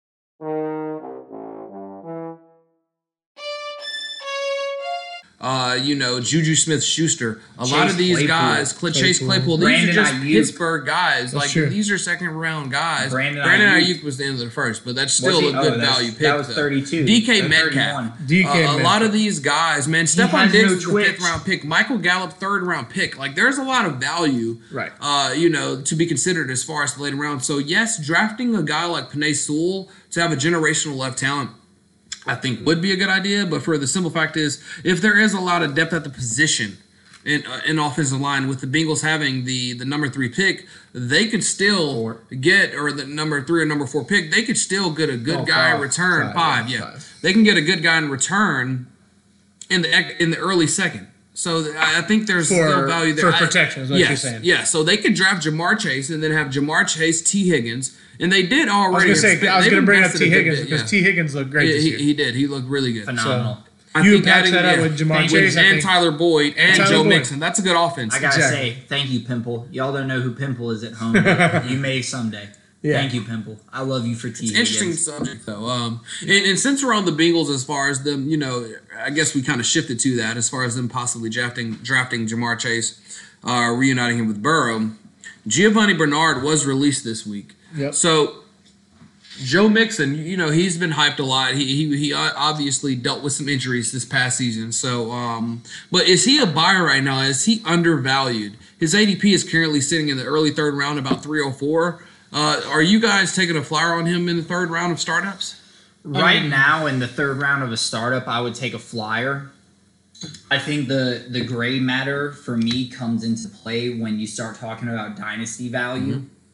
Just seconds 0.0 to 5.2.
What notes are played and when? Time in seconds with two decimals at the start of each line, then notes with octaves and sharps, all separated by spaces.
0.42 D#3
1.00 C2
1.29 A1
1.70 G2
2.03 E3
3.39 D5
3.82 A6
4.24 C#5
4.81 F5